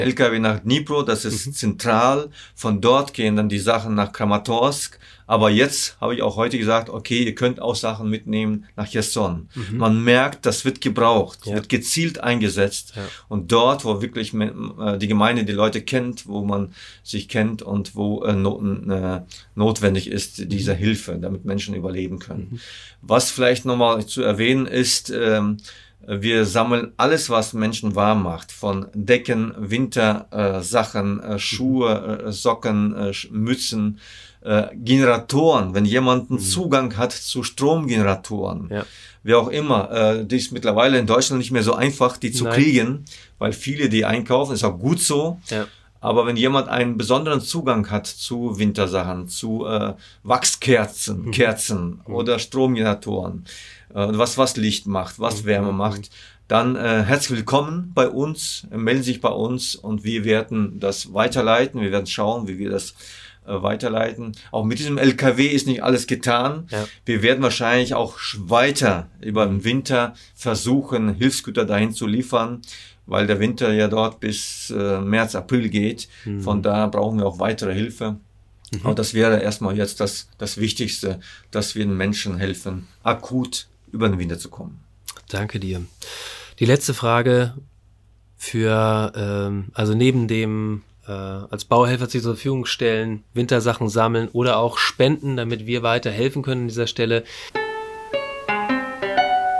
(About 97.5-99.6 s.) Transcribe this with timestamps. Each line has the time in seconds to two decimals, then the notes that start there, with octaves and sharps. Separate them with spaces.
97.55 A4
98.13 C#5
98.48 G#3
98.69 C4
99.02 G3
99.17 F#5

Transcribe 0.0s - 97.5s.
LKW nach Dnipro, das ist zentral. Von dort gehen dann die Sachen nach Kramatorsk. Aber jetzt habe ich auch heute gesagt, okay, ihr könnt auch Sachen mitnehmen nach Cherson. Man merkt, das wird gebraucht, Ja. wird gezielt eingesetzt. Ja. Und dort, wo wirklich äh, die Gemeinde die Leute kennt, wo man sich kennt und wo äh, not, äh, notwendig ist, diese Hilfe, damit Menschen überleben können. Was vielleicht nochmal zu erwähnen ist, ähm, wir sammeln alles, was Menschen warm macht, von Decken, Wintersachen, äh, äh, Schuhe, äh, Socken, äh, Mützen, äh, Generatoren, wenn jemand einen Zugang hat zu Stromgeneratoren, Ja. wie auch immer, äh, die ist mittlerweile in Deutschland nicht mehr so einfach, die zu Nein. kriegen, weil viele die einkaufen, ist auch gut so. Ja. Aber wenn jemand einen besonderen Zugang hat zu Wintersachen, zu äh, Wachskerzen, Kerzen oder Stromgeneratoren, äh, was was Licht macht, was Wärme macht, dann äh, herzlich willkommen bei uns, äh, melden sich bei uns und wir werden das weiterleiten. Wir werden schauen, wie wir das weiterleiten. Auch mit diesem LKW ist nicht alles getan. Ja. Wir werden wahrscheinlich auch weiter über den Winter versuchen, Hilfsgüter dahin zu liefern, weil der Winter ja dort bis äh, März, April geht. Von da brauchen wir auch weitere Hilfe. Aber das wäre erstmal jetzt das, das Wichtigste, dass wir den Menschen helfen, akut über den Winter zu kommen. Danke dir. Die letzte Frage für, ähm, also neben dem äh, als Bauhelfer zur Verfügung stellen, Wintersachen sammeln oder auch spenden, damit wir weiter helfen können an dieser Stelle.